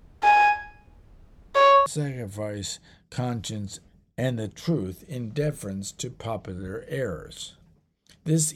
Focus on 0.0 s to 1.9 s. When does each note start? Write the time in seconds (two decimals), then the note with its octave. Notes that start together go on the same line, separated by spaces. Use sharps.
0.23 G#5
1.55 C#5